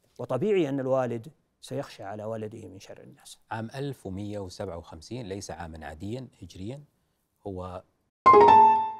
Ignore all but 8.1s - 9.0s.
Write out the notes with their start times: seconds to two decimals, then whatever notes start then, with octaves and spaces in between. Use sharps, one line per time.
8.26 C6
8.33 G#4
8.41 A#5
8.48 A5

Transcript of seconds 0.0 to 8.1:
وطبيعي أن الوالد سيخشى على ولده من شر الناس. عام 1157 ليس عاما عاديا هجريا هو